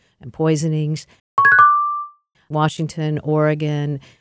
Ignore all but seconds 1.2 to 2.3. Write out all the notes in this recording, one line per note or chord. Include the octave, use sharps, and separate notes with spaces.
C#6
G#6
F#6
D6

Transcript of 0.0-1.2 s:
and poisonings.